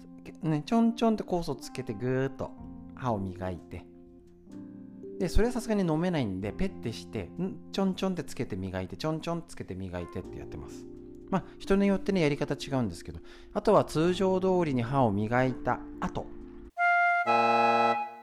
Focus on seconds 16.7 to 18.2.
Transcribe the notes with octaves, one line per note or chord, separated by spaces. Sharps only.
F5
A#2 E5 G#5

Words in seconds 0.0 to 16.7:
ね、ちょんちょんって酵素つけてぐーっと歯を磨いて、で、それはさすがに飲めないんで、ペッてして、んちょんちょんってつけて磨いて、ちょんちょんつけて磨いてってやってます。まあ、人によってね、やり方違うんですけど、あとは通常通りに歯を磨いた後